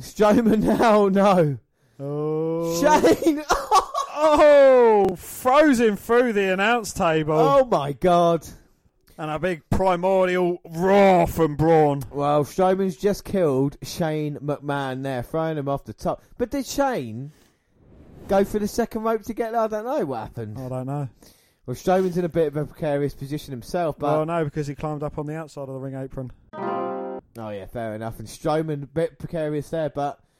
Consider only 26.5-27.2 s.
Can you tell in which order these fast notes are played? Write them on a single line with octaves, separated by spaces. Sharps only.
D#4 G3 F4 C4